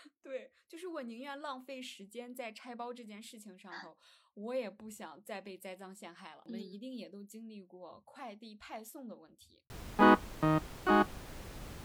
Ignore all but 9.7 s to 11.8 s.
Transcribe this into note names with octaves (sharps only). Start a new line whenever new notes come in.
G#3 B3 D#4 F#4
D#3
G#3 D#4 F#4